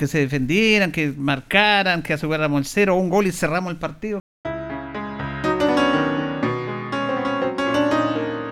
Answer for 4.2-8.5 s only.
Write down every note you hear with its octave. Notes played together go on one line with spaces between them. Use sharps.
C#2 E4
C#3
G#3
C#2
F#3 D#4
D4
B3
C#4
D#3
D#3
B2
G#3
G#3 C#4
C4
B3
C#4
F#3 C4
C#4
A#2
D4
A#2 D#4
A#3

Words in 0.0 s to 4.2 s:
¿Que se defendieran? ¿Que marcaran? ¿Que aseguráramos el cero o un gol y cerramos el partido?